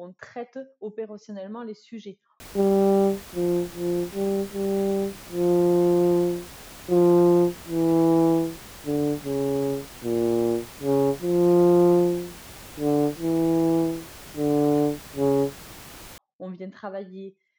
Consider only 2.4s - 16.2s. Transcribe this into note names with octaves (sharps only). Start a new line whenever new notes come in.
G3
F3
F3
G3
G3
F3
F3
E3
D3
C#3
A#2
C#3
F3
D3
E3
D3
C#3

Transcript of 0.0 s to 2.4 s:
on traite opérationnellement les sujets.